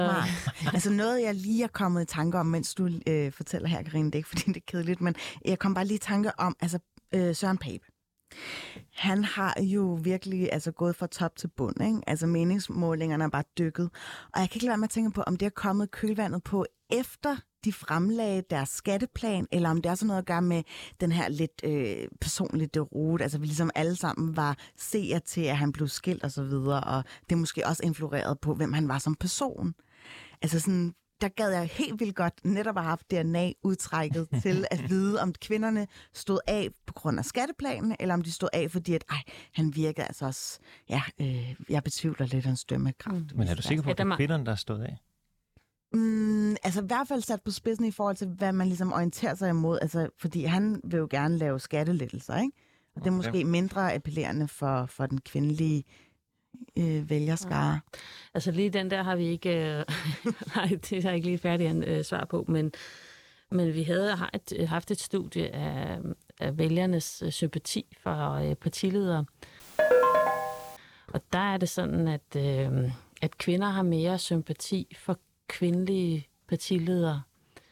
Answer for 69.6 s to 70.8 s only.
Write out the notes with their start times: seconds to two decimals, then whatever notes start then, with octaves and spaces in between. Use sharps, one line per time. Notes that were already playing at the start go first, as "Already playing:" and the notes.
69.79 D#5
69.91 B4
70.03 C6
70.15 D#5
70.26 G5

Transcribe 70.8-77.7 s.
og der er det sådan, at, øh, at kvinder har mere sympati for kvindelige partiledere,